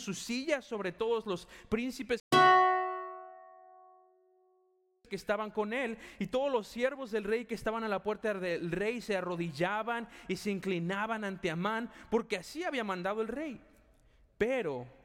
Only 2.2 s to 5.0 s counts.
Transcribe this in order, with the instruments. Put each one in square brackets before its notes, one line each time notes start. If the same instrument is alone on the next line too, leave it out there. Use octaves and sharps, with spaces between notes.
[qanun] F#4 E5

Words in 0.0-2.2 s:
su silla sobre todos los príncipes